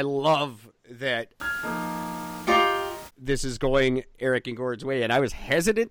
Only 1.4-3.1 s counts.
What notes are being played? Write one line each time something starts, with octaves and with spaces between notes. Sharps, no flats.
F6 G#6
F3 A#3 D#4
F4 G4 D#5 G5 A#5 C#7